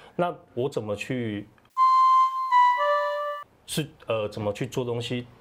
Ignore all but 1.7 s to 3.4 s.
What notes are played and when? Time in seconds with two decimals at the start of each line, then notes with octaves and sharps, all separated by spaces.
1.78 C6
2.51 B5
2.79 D5